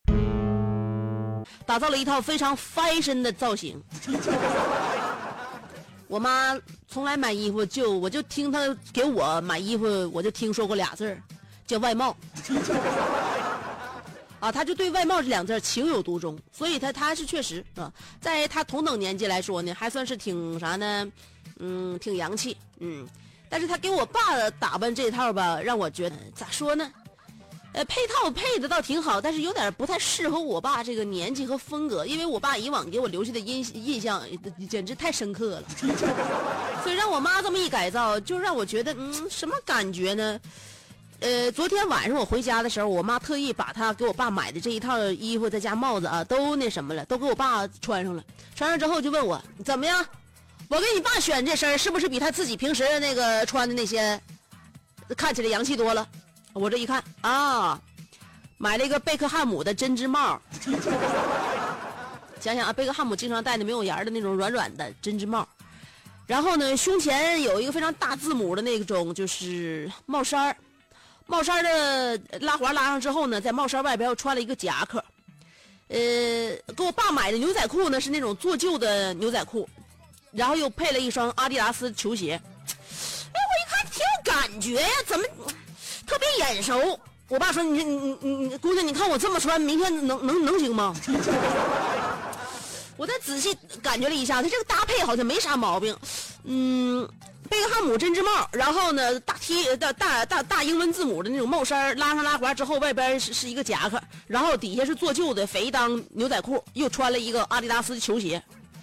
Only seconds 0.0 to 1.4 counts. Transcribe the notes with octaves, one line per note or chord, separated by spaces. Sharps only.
A2 G#3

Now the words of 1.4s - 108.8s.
打造了一套非常 fashion 的造型。我妈从来买衣服就我就听她给我买衣服，我就听说过俩字儿，叫外貌。啊，他就对外貌这两字情有独钟，所以他他是确实啊，在他同等年纪来说呢，还算是挺啥呢，嗯，挺洋气，嗯。但是他给我爸打扮这套吧，让我觉得咋说呢？呃，配套配的倒挺好，但是有点不太适合我爸这个年纪和风格，因为我爸以往给我留下的印印象简直太深刻了，所以让我妈这么一改造，就让我觉得嗯，什么感觉呢？呃，昨天晚上我回家的时候，我妈特意把她给我爸买的这一套衣服再加帽子啊，都那什么了，都给我爸穿上了。穿上之后就问我怎么样？我给你爸选这身是不是比他自己平时那个穿的那些看起来洋气多了？我这一看啊，买了一个贝克汉姆的针织帽。想想啊，贝克汉姆经常戴的没有檐儿的那种软软的针织帽，然后呢，胸前有一个非常大字母的那种就是帽衫儿，帽衫的拉环拉上之后呢，在帽衫外边又穿了一个夹克。呃，给我爸买的牛仔裤呢是那种做旧的牛仔裤，然后又配了一双阿迪达斯球鞋。哎，我一看挺有感觉呀，怎么特别眼熟？我爸说：“你你你你，姑娘，你看我这么穿，明天能能能行吗？”我再仔细感觉了一下，他这个搭配好像没啥毛病。嗯，贝克汉姆针织帽，然后呢大 T 大大大大英文字母的那种帽衫，拉上拉环之后，外边是是一个夹克，然后底下是做旧的肥裆牛仔裤，又穿了一个阿迪达斯的球鞋。